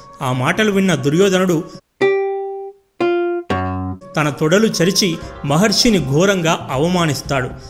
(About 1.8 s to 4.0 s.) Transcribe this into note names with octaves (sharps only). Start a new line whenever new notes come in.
G4
F4
F#2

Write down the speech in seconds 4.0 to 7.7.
తన తొడలు చరిచి మహర్షిని ఘోరంగా అవమానిస్తాడు.